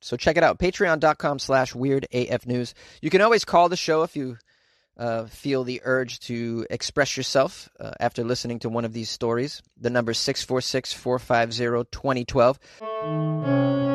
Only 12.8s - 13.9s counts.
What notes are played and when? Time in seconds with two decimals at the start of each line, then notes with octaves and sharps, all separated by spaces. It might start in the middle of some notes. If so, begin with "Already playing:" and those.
Already playing: A3
13.02 D#3
13.43 C3 C#4